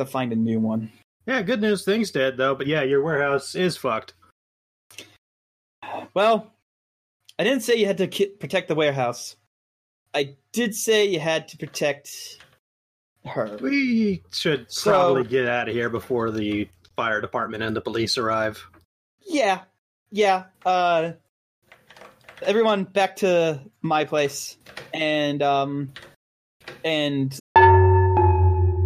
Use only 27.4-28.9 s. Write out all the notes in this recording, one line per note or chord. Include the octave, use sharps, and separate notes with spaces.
F#2
F2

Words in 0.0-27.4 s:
find a new one." Yeah, good news, things dead though. But yeah, your warehouse is fucked. Well, I didn't say you had to ki- protect the warehouse. I did say you had to protect her. We should So- probably get out of here before the fire department and the police arrive. Yeah, yeah. Uh, everyone back to my place, and um, and